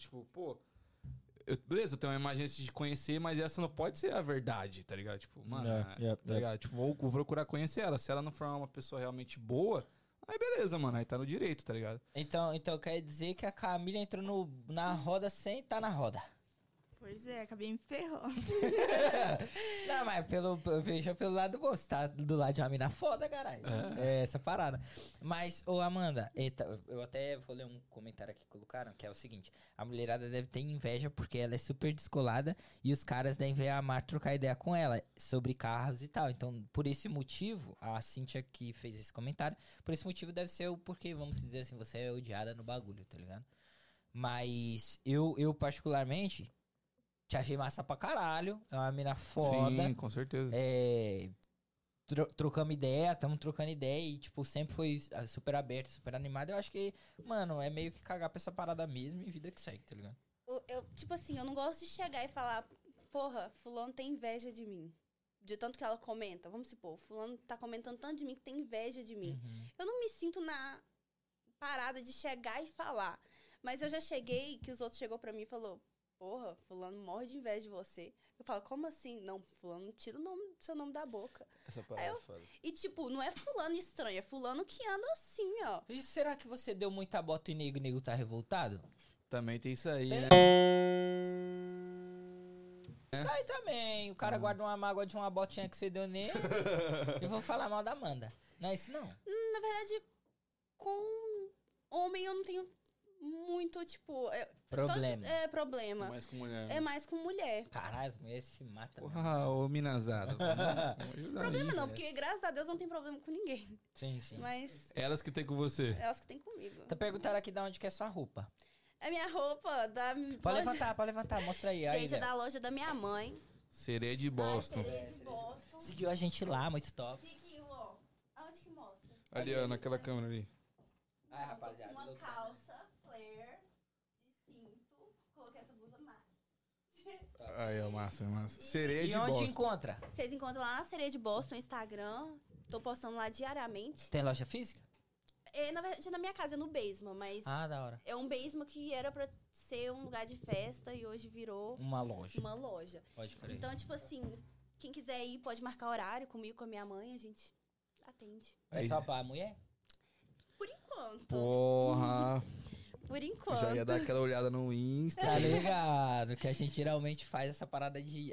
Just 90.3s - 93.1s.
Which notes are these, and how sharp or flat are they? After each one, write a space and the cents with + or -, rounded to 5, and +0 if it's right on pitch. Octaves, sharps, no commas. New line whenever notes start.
F#3 -45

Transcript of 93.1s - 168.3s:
isso aí também. O cara guarda uma mágoa de uma botinha que você deu nele. eu vou falar mal da Amanda. Não é isso, não? Na verdade, com homem eu não tenho muito, tipo. é- Problema. todos- É, problema. Mais com mulher. É mais com mulher. Caralho, as mulheres se matam. né? Porra, ô Minazada. Problema aí. não, porque graças a Deus não tem problema com ninguém. Sim, sim. Mas Elas que tem com você. é elas que tem comigo. Então perguntaram aqui de onde que é sua roupa. É minha roupa da. Pode levantar, pode levantar, mostra aí. aí Gente, é Léo. da loja da minha mãe. Sereia de Boston. Ai, sereia de Boston. Seguiu a gente lá, muito top. Seguiu, ó. Aonde que mostra? Ali, ó, naquela câmera ali. Ai, rapaziada. Uma calça, flare, de cinto. Coloquei essa blusa massa. Aí, ó, massa, massa. Sereia E de onde Boston. encontra? Vocês encontram lá na Sereia de Boston no Instagram. Tô postando lá diariamente. Tem loja física? É, na verdade, é na minha casa, é no Basement, mas Ah, da hora. é um Basement que era pra ser um lugar de festa e hoje virou Uma loja. uma loja. Pode crer. Então, tipo assim, quem quiser ir pode marcar horário comigo, com a minha mãe, a gente atende. é só pra mulher? Por enquanto. Porra. Por enquanto. Já ia dar aquela olhada no Insta. Tá ligado? Que a gente geralmente faz essa parada de.